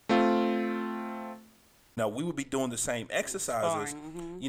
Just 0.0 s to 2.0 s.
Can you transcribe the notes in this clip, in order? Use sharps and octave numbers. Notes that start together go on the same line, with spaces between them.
A3 C4 F4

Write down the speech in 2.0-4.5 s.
know, we would be doing the same exercises, you